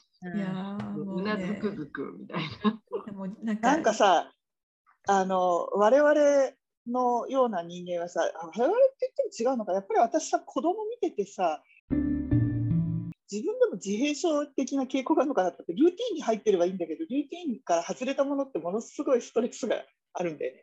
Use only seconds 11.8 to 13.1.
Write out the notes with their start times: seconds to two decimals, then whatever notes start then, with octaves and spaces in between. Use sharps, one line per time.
11.91 D2 C4 D4
12.31 A#2 D4
12.70 E3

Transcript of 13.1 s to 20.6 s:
自分でも自閉症的な傾向があるのかなって、ルーティンに入ってればいいんだけど、ルーティンから外れたものってものすごいストレスがあるんだよね。